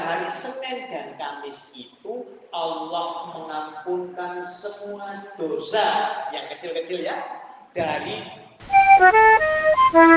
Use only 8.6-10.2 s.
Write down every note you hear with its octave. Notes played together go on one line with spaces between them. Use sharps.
G5
F#4
A4
D#5
C6
E4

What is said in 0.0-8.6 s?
hari Senin dan Kamis itu Allah mengampunkan semua dosa yang kecil-kecil ya dari